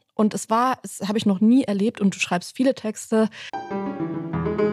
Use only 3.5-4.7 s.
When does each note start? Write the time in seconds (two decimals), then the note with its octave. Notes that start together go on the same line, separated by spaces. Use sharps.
3.53 G5
3.71 G3
3.86 C#4
4.00 E3
4.14 E3
4.33 E2
4.45 G#3
4.58 G#3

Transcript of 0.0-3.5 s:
Und es war, das habe ich noch nie erlebt und du schreibst viele Texte